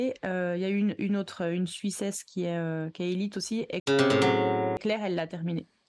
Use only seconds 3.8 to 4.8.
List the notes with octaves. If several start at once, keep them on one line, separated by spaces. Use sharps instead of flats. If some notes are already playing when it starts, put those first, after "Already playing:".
C#3
C3
A2
F#3